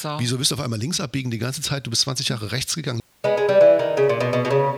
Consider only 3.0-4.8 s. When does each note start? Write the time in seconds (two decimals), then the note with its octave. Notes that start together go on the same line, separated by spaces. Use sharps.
3.24 G#3 B3
3.37 G#3
3.49 G3
3.61 E3
3.79 D#3
3.97 C#3
4.09 A#2
4.20 B2
4.33 B2
4.45 B2
4.50 C#3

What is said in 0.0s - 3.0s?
wieso bist du auf einmal links abbiegen die ganze Zeit? Du bist 20 Jahre rechts gegangen.